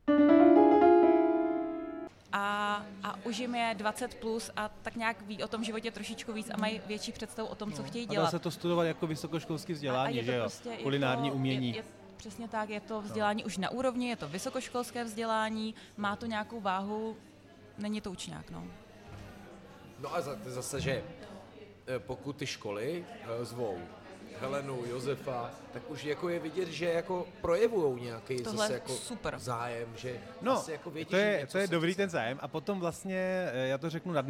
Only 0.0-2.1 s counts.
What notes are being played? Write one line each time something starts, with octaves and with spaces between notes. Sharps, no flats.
D4
D4
E4
F4
G#4
G#4
F4
E4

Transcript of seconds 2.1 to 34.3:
a, a už jim je 20 plus a tak nějak ví o tom životě trošičku víc a mají větší představu o tom, co no, chtějí dělat. A dá se to studovat jako vysokoškolské vzdělání, že jo? Prostě, Kulinární to, umění. Je, je, přesně tak, je to vzdělání no. už na úrovni, je to vysokoškolské vzdělání, má to nějakou váhu, není to učňák, no. No a zase, že eh, pokud ty školy eh, zvou Helenu, Josefa, tak už jako je vidět, že jako projevují nějaký Tohle zase jako super. zájem, že no, asi jako vědí, to je, to je dobrý ten zájem a potom vlastně, eh, já to řeknu